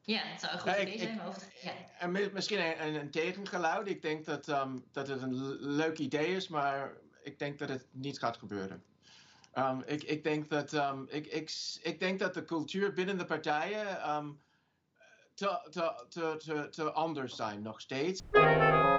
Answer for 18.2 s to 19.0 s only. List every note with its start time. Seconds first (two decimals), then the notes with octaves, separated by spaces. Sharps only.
18.34 C#2 C3 D#3 G#4
18.46 A#4
18.59 A4
18.71 G#4
18.84 C#3 F3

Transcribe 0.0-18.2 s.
Ja, het zou een goed idee zijn. Ja. En misschien een, een, tegengeluid. Ik denk dat, um, dat het een leuk idee is, maar ik denk dat het niet gaat gebeuren. Um, ik, ik, denk dat, ik, ik, ik denk dat de cultuur binnen de partijen te, te, te, te, te anders zijn nog steeds.